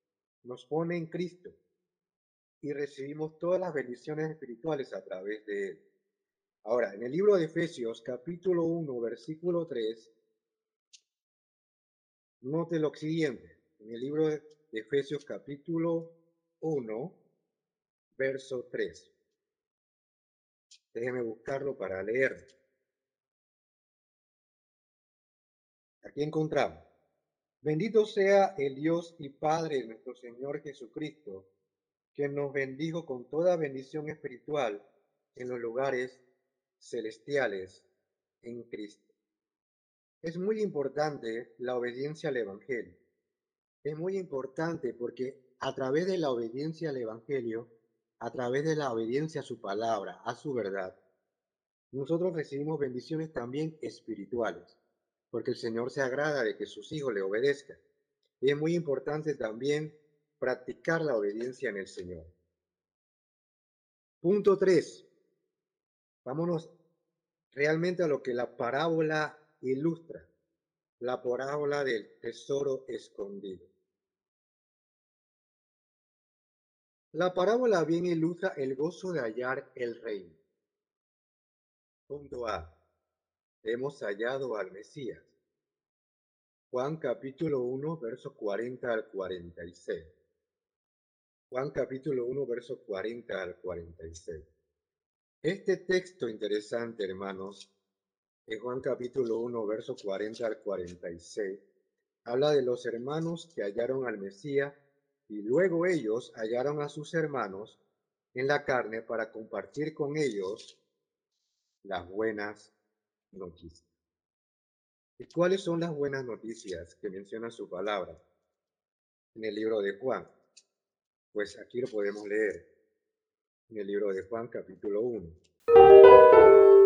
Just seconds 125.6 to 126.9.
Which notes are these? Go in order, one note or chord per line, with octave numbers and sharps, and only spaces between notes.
A#4
G4
D#5
B4
D#5
G4 A4
G4